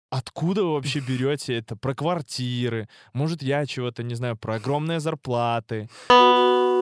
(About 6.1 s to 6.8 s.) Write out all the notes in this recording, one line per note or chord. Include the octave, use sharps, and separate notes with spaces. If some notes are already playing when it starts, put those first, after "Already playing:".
Already playing: B3
F#4
F#4